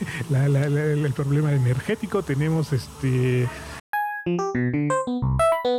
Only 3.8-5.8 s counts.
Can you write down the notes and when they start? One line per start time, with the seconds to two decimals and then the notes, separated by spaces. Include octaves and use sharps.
3.93 G#5
4.26 F3
4.39 G4
4.55 B2
4.74 D3
4.90 C5
5.07 B3
5.22 C2
5.39 E5
5.52 B5
5.65 B3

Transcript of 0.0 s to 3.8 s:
el problema energético, tenemos este